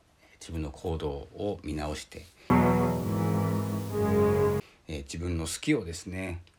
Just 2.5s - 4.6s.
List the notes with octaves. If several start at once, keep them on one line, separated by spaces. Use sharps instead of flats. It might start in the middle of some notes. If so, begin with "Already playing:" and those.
Already playing: E2 B2 F#3
G#1 G#2 E3
G#1 F#2 C#3 G#3